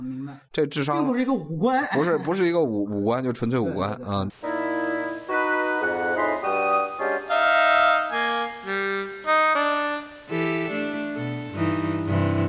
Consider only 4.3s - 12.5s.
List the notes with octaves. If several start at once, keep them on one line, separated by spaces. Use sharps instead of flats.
A#2 D#4 E4
D#4 F#4 B4
F2 G#2 F#5
F2 A2 D#4 G#4 B5 C6
G2 G3 F#4 G4 D#6
F#3 G#3 C#4 D4 F4 G4
D#4 E5 F5
A#3 G#5
G3
D#4
D4
E3 G4 A4
A3 D4
B2 A4
G2 E3 D#4
G2 C3 E3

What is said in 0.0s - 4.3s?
明白。这智商并不是一个武官， 不是不是一个武 武官，就纯粹武官啊。